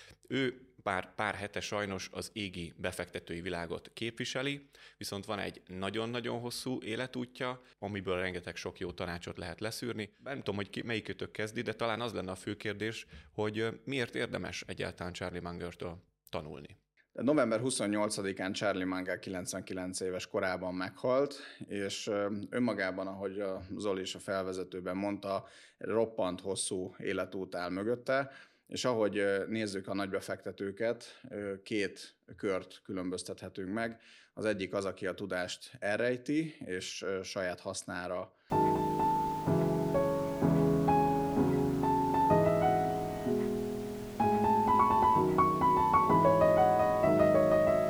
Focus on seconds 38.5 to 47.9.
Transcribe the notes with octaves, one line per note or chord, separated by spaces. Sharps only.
F#2 D#3 G#3 A5
A5
A5
F#2 C#3 E3 G#3
C#5
E2 C#3 E3 G#3
G#5
E2 C#3 F#3
A5
A5
G#2 E3 G#3 D#5
E5
F#5
B2 G#3
A2 G#3 G#5
A5
B5
C#6
A5
B5
F#2 D#3 F#3
C#6
B5
A5
C#6
G#2 E3 G#3 B5
C#5
D#5
F#5
D#5
G#2 D#3 F#3 E5
D#5
C#5
D#5
E5